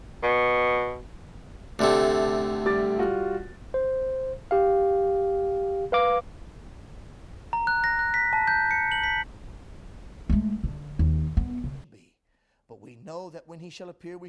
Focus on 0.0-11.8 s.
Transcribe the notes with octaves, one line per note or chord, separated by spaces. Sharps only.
B2
D2 C3 A3 D5
G3 D6 A6
G3 F4 F#4
C5
G4 F5
B4 F5 D6
A#5
F#6
A#6
F#6
B6
A5
G6
C#7
F#7
B6
G#3 A3
D3
D#2
B3
C#3